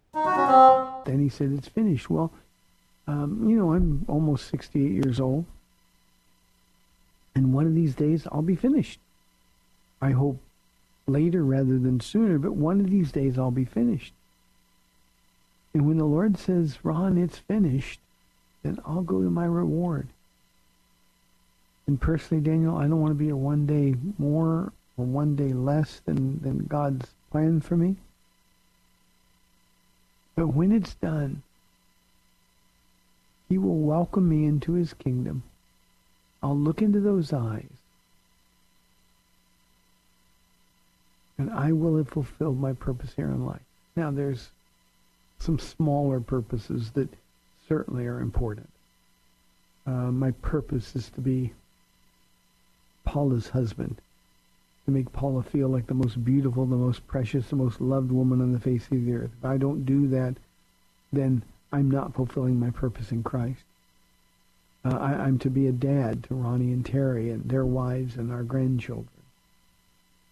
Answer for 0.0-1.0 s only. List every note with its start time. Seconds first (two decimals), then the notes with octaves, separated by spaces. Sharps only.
0.15 D#4
0.26 F#4
0.36 C#4
0.47 C4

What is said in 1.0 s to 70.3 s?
then he said, it's finished. Well, um, you know, I'm almost 68 years old. And one of these days, I'll be finished. I hope later rather than sooner, but one of these days I'll be finished. And when the Lord says, Ron, it's finished, then I'll go to my reward. And personally, Daniel, I don't want to be a one day more or one day less than, than God's plan for me. But when it's done, he will welcome me into his kingdom. I'll look into those eyes. And I will have fulfilled my purpose here in life. Now, there's some smaller purposes that certainly are important. Uh, my purpose is to be Paula's husband, to make Paula feel like the most beautiful, the most precious, the most loved woman on the face of the earth. If I don't do that, then I'm not fulfilling my purpose in Christ. Uh, I, I'm to be a dad to Ronnie and Terry and their wives and our grandchildren.